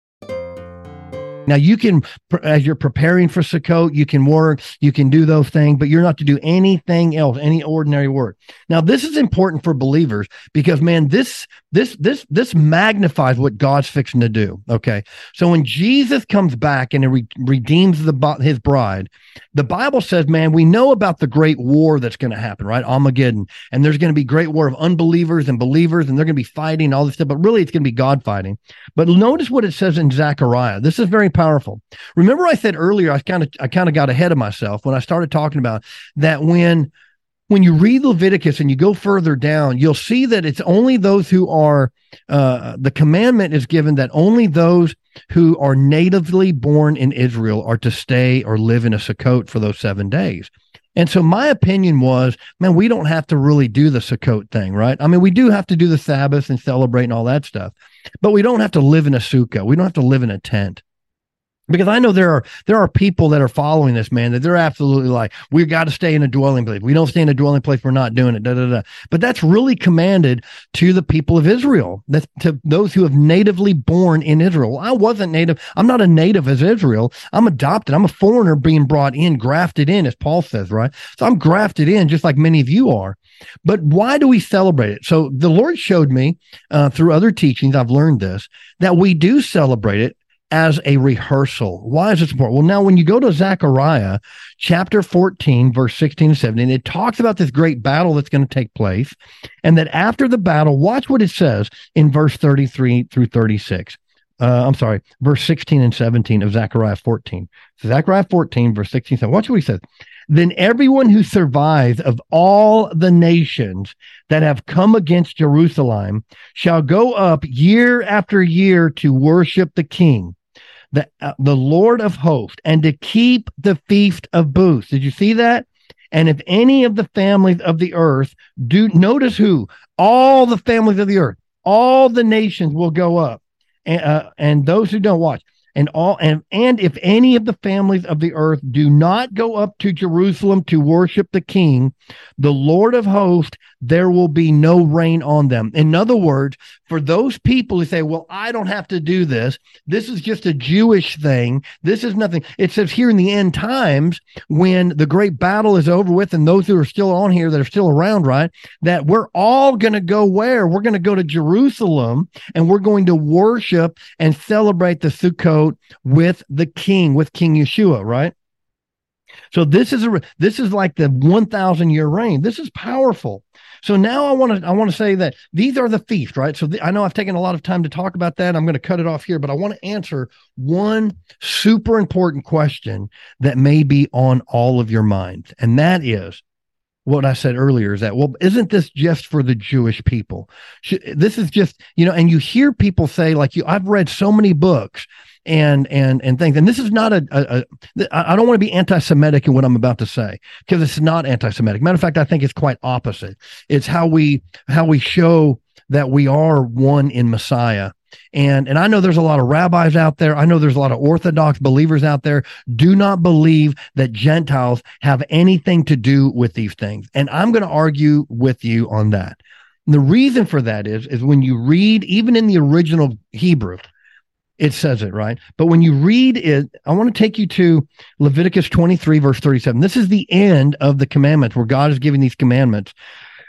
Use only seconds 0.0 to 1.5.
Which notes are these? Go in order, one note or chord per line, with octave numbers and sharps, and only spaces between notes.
D5
F2 C5
F2
D3
D3 C5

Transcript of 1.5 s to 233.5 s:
Now you can, as you're preparing for Sukkot, you can work, you can do those things, but you're not to do anything else, any ordinary work. Now this is important for believers because man, this, this, this, this magnifies what God's fixing to do. Okay. So when Jesus comes back and re- redeems the, his bride, the Bible says, man, we know about the great war that's going to happen, right? Armageddon. And there's going to be great war of unbelievers and believers, and they're going to be fighting all this stuff, but really it's going to be God fighting. But notice what it says in Zechariah. This is very powerful. Remember, I said earlier, I kind of I kind of got ahead of myself when I started talking about that when when you read Leviticus and you go further down, you'll see that it's only those who are, uh, the commandment is given that only those who are natively born in Israel are to stay or live in a Sukkot for those seven days. And so my opinion was, man, we don't have to really do the Sukkot thing, right? I mean, we do have to do the Sabbath and celebrate and all that stuff, but we don't have to live in a sukkah. We don't have to live in a tent because I know there are there are people that are following this man that they're absolutely like we've got to stay in a dwelling place. We don't stay in a dwelling place. We're not doing it. Da, da, da. But that's really commanded to the people of Israel. That's to those who have natively born in Israel. I wasn't native. I'm not a native as Israel. I'm adopted. I'm a foreigner being brought in, grafted in, as Paul says, right? So I'm grafted in, just like many of you are. But why do we celebrate it? So the Lord showed me uh, through other teachings. I've learned this that we do celebrate it as a rehearsal. Why is this important? Well, now when you go to Zechariah chapter 14, verse 16 and 17, it talks about this great battle that's going to take place. And that after the battle, watch what it says in verse 33 through 36. Uh, I'm sorry, verse 16 and 17 of Zechariah 14. So Zechariah 14, verse 16. So watch what he says. Then everyone who survives of all the nations that have come against Jerusalem shall go up year after year to worship the King, the, uh, the Lord of hosts, and to keep the feast of booths. Did you see that? And if any of the families of the earth do notice who all the families of the earth, all the nations will go up, and, uh, and those who don't watch and all and and if any of the families of the earth do not go up to Jerusalem to worship the king the lord of hosts there will be no rain on them. In other words for those people who say well i don't have to do this. This is just a jewish thing. This is nothing. It says here in the end times when the great battle is over with and those who are still on here that are still around right that we're all going to go where? We're going to go to jerusalem and we're going to worship and celebrate the sukkot with the king, with King Yeshua, right? So this is a this is like the 1000 year reign. This is powerful. So now I want to I want to say that these are the feasts, right? So the, I know I've taken a lot of time to talk about that. I'm going to cut it off here, but I want to answer one super important question that may be on all of your minds, and that is what I said earlier is that, well, isn't this just for the Jewish people? This is just, you know, and you hear people say, like, you, I've read so many books and and and things. And this is not a. a, a I don't want to be anti-Semitic in what I'm about to say because it's not anti-Semitic. Matter of fact, I think it's quite opposite. It's how we how we show that we are one in Messiah. And and I know there's a lot of rabbis out there. I know there's a lot of Orthodox believers out there. Do not believe that Gentiles have anything to do with these things. And I'm going to argue with you on that. And the reason for that is is when you read even in the original Hebrew, it says it right. But when you read it, I want to take you to Leviticus 23, verse 37. This is the end of the commandments where God is giving these commandments